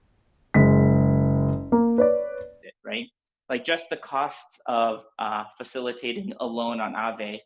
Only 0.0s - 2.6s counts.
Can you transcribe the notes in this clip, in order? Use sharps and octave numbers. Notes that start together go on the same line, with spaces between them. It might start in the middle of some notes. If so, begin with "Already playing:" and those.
F#1 G#3 B6
A#3
B4 C#5 D5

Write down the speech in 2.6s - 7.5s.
it, right? like just the costs of uh, facilitating a loan on Aave